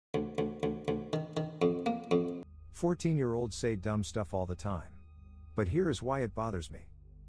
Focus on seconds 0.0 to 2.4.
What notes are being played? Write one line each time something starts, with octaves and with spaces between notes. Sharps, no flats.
D2
D2
D2
D2
D#3
D#3
F2
A#3
F2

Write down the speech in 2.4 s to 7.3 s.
14 year olds say dumb stuff all the time. But here is why it bothers me.